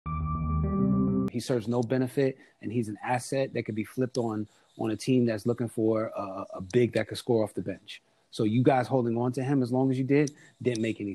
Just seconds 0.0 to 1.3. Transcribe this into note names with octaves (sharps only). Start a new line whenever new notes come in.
D#2 D6
D#2
D#2
G#3
G3
C3
C3
C3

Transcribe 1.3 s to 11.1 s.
He serves no benefit, and he's an asset that could be flipped on on a team that's looking for a, a big that could score off the bench. So you guys holding on to him as long as you did didn't make any